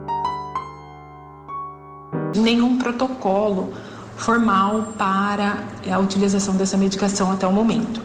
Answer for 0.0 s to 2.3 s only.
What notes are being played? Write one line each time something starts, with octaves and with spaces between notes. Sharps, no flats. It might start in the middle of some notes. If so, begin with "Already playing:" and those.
Already playing: D2 D3 G3
A#5
B5
C6
C#6
D#3 G3 B3